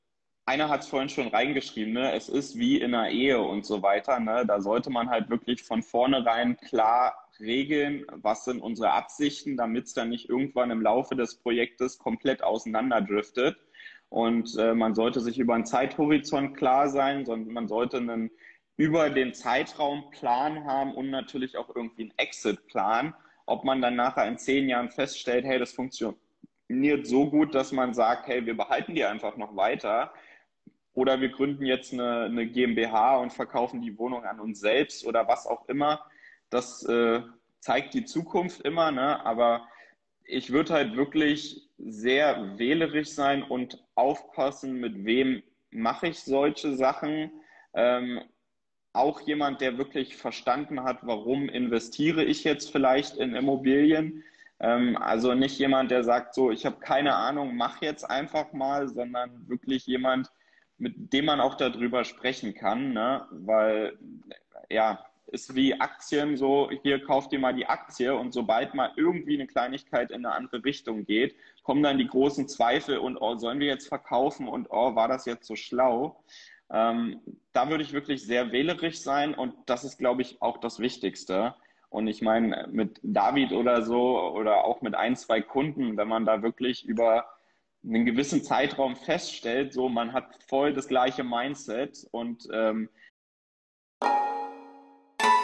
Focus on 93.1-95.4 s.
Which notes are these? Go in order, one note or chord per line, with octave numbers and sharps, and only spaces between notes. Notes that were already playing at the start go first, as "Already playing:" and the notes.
C#4 A#4 G#5
A5 B5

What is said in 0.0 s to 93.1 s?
einer hat es vorhin schon reingeschrieben, ne? es ist wie in einer Ehe und so weiter. Ne? Da sollte man halt wirklich von vornherein klar regeln, was sind unsere Absichten, damit es dann nicht irgendwann im Laufe des Projektes komplett auseinanderdriftet. Und äh, man sollte sich über einen Zeithorizont klar sein, sondern man sollte einen über den Zeitraum Plan haben und natürlich auch irgendwie einen Exit-Plan, ob man dann nachher in zehn Jahren feststellt, hey, das funktioniert so gut, dass man sagt, hey, wir behalten die einfach noch weiter. Oder wir gründen jetzt eine, eine GmbH und verkaufen die Wohnung an uns selbst oder was auch immer. Das äh, zeigt die Zukunft immer, ne? aber ich würde halt wirklich sehr wählerisch sein und aufpassen, mit wem mache ich solche Sachen. Ähm, auch jemand, der wirklich verstanden hat, warum investiere ich jetzt vielleicht in Immobilien. Ähm, also nicht jemand, der sagt, so, ich habe keine Ahnung, mach jetzt einfach mal, sondern wirklich jemand, mit dem man auch darüber sprechen kann, ne? weil ja, ist wie Aktien so, hier kauft ihr mal die Aktie und sobald mal irgendwie eine Kleinigkeit in eine andere Richtung geht, kommen dann die großen Zweifel und oh, sollen wir jetzt verkaufen und oh, war das jetzt so schlau? Ähm, da würde ich wirklich sehr wählerisch sein und das ist, glaube ich, auch das Wichtigste. Und ich meine, mit David oder so oder auch mit ein, zwei Kunden, wenn man da wirklich über einen gewissen Zeitraum feststellt, so man hat voll das gleiche Mindset und ähm,